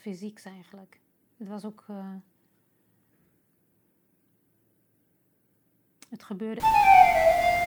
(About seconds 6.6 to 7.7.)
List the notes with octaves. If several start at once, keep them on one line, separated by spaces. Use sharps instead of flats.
A5
G#5
G5
F#5
F5
E5
F5
F5